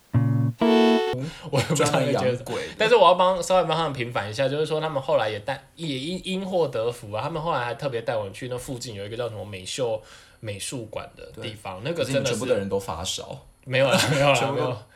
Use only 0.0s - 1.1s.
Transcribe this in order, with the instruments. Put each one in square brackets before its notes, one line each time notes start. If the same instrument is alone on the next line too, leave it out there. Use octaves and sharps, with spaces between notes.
[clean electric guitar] A#2 C#3
[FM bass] A#3 [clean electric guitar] E4 [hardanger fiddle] F#4 A4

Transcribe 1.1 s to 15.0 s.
屋，我也不知道那间鬼。但是我要帮稍微帮他们平反一下，就是说他们后来也带也因因祸得福啊，他们后来还特别带我们去那附近有一个叫什么美秀美术馆的地方，那个真的是们全部的人都发烧，没有了， 没有了，没有。